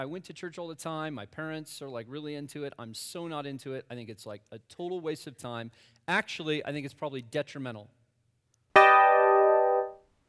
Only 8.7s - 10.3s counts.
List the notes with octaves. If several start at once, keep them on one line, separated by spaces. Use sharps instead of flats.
G4 B4 D5 D#5 G5 A5